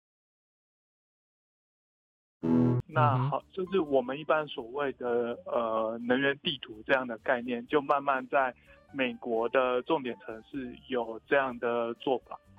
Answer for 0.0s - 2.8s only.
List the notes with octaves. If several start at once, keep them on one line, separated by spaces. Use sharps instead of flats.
E2 B2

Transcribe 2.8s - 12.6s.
那好，就是我们一般所谓的呃能源地图这样的概念，就慢慢在美国的重点城市有这样的做法。